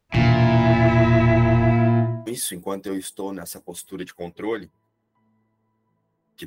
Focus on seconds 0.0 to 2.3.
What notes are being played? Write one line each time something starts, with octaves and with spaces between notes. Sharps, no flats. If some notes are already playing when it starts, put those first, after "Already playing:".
E1 A#2 E4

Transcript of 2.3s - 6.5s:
isso, enquanto eu estou nessa postura de controle, que